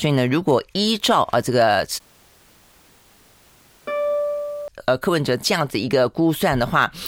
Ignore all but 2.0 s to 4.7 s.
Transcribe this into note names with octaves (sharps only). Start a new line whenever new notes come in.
D5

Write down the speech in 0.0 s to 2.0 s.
所以呢，如果依照啊这个